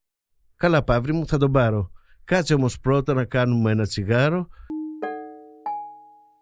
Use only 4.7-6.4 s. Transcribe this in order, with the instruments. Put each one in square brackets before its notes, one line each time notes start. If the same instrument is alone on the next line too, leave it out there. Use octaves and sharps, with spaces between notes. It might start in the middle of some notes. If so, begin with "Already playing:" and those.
Already playing: [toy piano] D#4
A4 D5 F#5
G#5